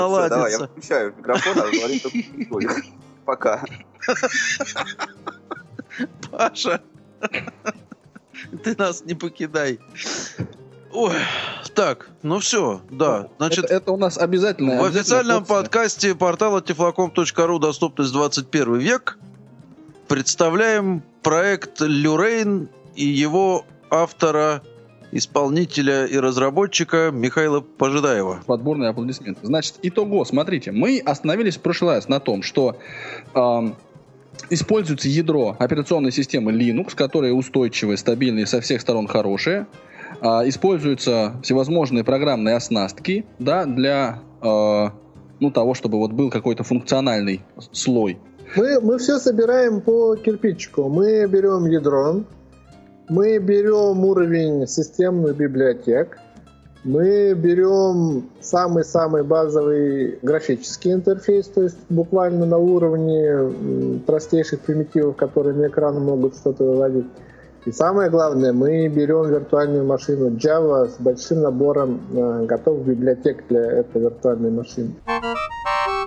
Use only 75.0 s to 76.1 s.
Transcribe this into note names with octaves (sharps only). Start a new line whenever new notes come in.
A#3 G5 A5 C6 C#6
A#3 B5 F6
D#5 D6 E6
A#5
D5 G5 A#5 C6 C#6 E6
G4 C#6 E6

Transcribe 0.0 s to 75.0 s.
Давай, я включаю микрофон, а говорит. Пока. Паша, ты нас не покидай. Ой, так, ну все, да, значит, это, это у нас обязательно. в официальном подкасте портала тифлоком.ру «Доступность 21 век» представляем проект Люрейн и его автора, исполнителя и разработчика Михаила Пожидаева. Подборные аплодисменты. Значит, итого, смотрите, мы остановились в прошлый раз на том, что ам, используется ядро операционной системы Linux, которое устойчивое, стабильное, со всех сторон хорошее. А, используются всевозможные программные оснастки да, для а, ну, того, чтобы вот был какой-то функциональный слой. Мы, мы все собираем по кирпичику. Мы берем ядро, мы берем уровень системных библиотек, Мы берем самый-самый базовый графический интерфейс, то есть буквально на уровне простейших примитивов, которые на экран могут что-то выводить. И самое главное, мы берем виртуальную машину Java с большим набором э, готовых библиотек для этой виртуальной машины.